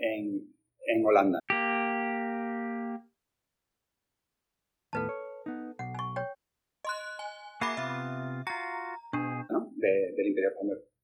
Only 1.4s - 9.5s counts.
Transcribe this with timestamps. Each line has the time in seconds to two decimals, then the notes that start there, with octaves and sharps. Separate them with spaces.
1.50 A#3 G4
4.93 D#2 A2 B3 A4 B4 A5
5.09 C#5
5.46 B3 D#4
5.79 B1 F#5
5.95 G#5 C#6
6.16 C#5 G5
6.85 D#5 C6 F#6
7.19 G#5
7.61 A#3 F#4 G#4 E5 B5 D6
7.77 C3 B3 F4 E5
8.47 F4 F#4 A#5
9.13 B2 D4 G#4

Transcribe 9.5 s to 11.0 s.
¿no? De- del Imperio Español.